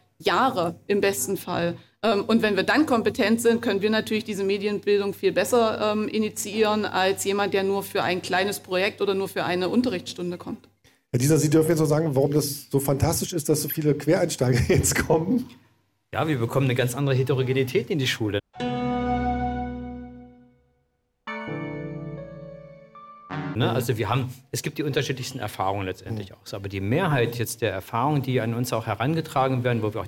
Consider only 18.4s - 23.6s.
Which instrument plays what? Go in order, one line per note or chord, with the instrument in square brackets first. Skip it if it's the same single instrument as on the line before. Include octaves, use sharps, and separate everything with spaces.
[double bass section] C#2 C3 [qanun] B3 [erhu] F#5
[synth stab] A3 D5 C#7 [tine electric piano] A#5 F#6
[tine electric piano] A#1 D3 E3
C#5
D6
[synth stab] F#2 D3 D#3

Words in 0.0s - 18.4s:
Jahre im besten Fall. Ähm, und wenn wir dann kompetent sind, können wir natürlich diese Medienbildung viel besser ähm, initiieren als jemand, der nur für ein kleines Projekt oder nur für eine Unterrichtsstunde kommt. Herr Dieser, Sie dürfen jetzt noch sagen, warum das so fantastisch ist, dass so viele Quereinsteiger jetzt kommen. Ja, wir bekommen eine ganz andere Heterogenität in die Schule.